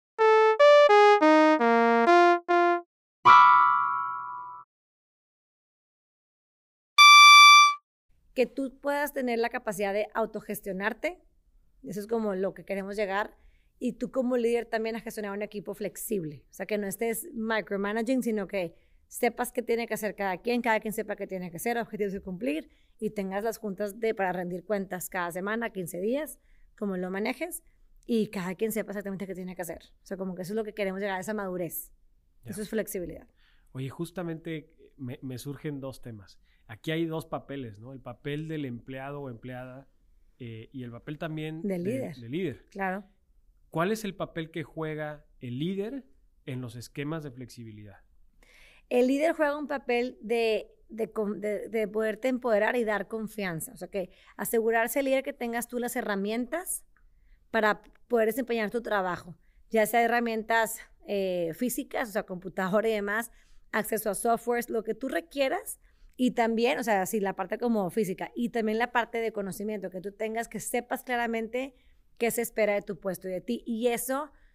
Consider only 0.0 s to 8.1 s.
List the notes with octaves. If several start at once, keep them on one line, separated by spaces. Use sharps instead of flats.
A4
D5
G#4
D#4
A#3
F4
F4
B5 C#6 D6 E6 F6 B6
D6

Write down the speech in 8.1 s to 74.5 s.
que tú puedas tener la capacidad de autogestionarte, eso es como lo que queremos llegar, y tú como líder también a gestionar un equipo flexible. O sea, que no estés micromanaging, sino que sepas qué tiene que hacer cada quien, cada quien sepa qué tiene que hacer, objetivos que cumplir y tengas las juntas de para rendir cuentas cada semana, 15 días, como lo manejes y cada quien sepa exactamente qué tiene que hacer. O sea, como que eso es lo que queremos llegar a esa madurez. Eso es flexibilidad. Oye, justamente me, me, surgen dos temas. Aquí hay dos papeles, ¿no? El papel del empleado o empleada eh, y el papel también del líder. Del líder. Claro. ¿Cuál es el papel que juega el líder en los esquemas de flexibilidad? El líder juega un papel de, de, poderte empoderar y dar confianza. O sea, que asegurarse el líder que tengas tú las herramientas para poder desempeñar tu trabajo, ya sea herramientas eh, físicas, o sea, computadora y demás, acceso a softwares, lo que tú requieras. Y también, o sea, sí, la parte como física y también la parte de conocimiento, que tú tengas, que sepas claramente qué se espera de tu puesto y de ti. Y eso